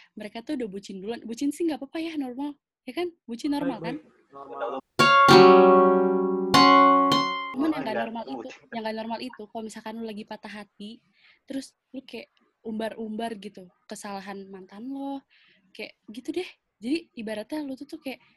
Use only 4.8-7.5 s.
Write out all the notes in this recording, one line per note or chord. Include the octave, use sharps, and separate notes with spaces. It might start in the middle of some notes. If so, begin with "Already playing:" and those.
C#5 F5
F#3 G3 C#4
C#4 F#5 C6
C6